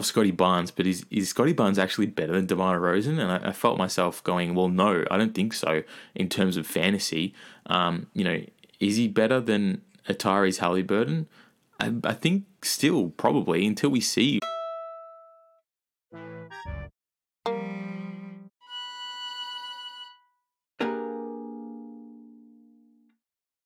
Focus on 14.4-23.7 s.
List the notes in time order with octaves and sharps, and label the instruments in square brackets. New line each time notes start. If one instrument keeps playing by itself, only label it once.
[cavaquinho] E5
[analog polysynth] A2 E3 [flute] B4
[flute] G4 [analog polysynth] A#5 G#6
[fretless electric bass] D1 G1 C#2 [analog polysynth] F#2 [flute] D5
[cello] F3 G3 [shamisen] A#3
[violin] B5 F#6
[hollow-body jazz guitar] A#3 D4 G4 G#4 A#4 B4